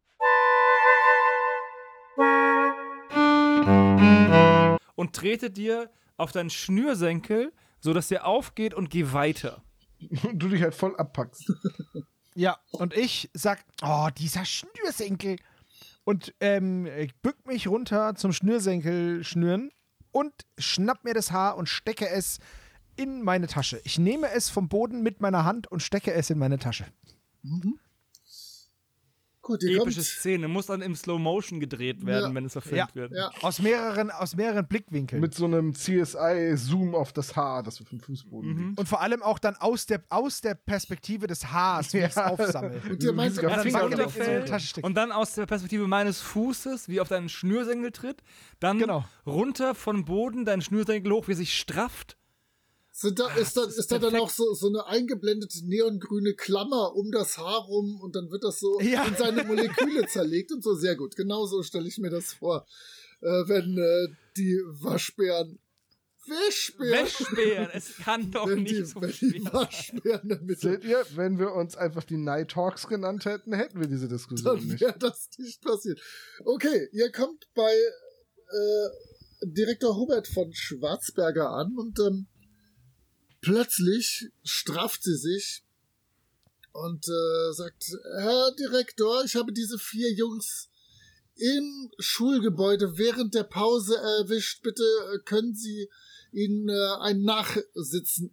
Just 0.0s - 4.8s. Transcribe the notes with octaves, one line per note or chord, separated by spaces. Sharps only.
B4 D5 A5 C6
C#4 A#4 C#6
D4
G2
G#3
E3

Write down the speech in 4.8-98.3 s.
und trete dir auf deinen Schnürsenkel, sodass der aufgeht und geh weiter. Und du dich halt voll abpackst. Ja, und ich sag, oh, dieser Schnürsenkel. Und ähm, ich bück mich runter zum Schnürsenkel schnüren und schnapp mir das Haar und stecke es in meine Tasche. Ich nehme es vom Boden mit meiner Hand und stecke es in meine Tasche. Gut, Epische kommt. Szene. Muss dann im Slow Motion gedreht werden, Ja. wenn es verfilmt Ja. wird. Ja, Aus mehreren, aus mehreren Blickwinkeln. Mit so einem CSI-Zoom auf das Haar, das auf dem Fußboden liegt. und vor allem auch dann aus der, aus der Perspektive des Haars, wie ich es Ja. aufsammle. und fällt Tasche steckt. und dann aus der Perspektive meines Fußes, wie auf deinen Schnürsenkel tritt, dann Genau. runter von Boden, dein Schnürsenkel hoch, wie er sich strafft. Sind da, ist da, ist da dann auch so, so eine eingeblendete neongrüne Klammer um das Haar rum und dann wird das so Ja. in seine Moleküle zerlegt und so. Sehr gut. Genau so stelle ich mir das vor. Äh, wenn äh, die Waschbären. Waschbären! Wäschbären, es kann doch wenn nicht die, so wenn die Waschbären damit Seht ihr, wenn wir uns einfach die Night Talks genannt hätten, hätten wir diese Diskussion dann nicht. wäre das nicht passiert. Okay, ihr kommt bei äh, Direktor Hubert von Schwarzberger an und ähm, plötzlich strafft sie sich und äh, sagt, Herr Direktor, ich habe diese vier Jungs im Schulgebäude während der Pause erwischt. Bitte äh, können Sie ihnen äh, ein Nachsitzen